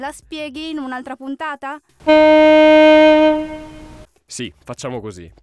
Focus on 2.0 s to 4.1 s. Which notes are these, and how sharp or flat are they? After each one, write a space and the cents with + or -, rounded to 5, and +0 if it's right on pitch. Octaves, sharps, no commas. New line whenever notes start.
D#4 -15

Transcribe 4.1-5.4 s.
Sì, facciamo così.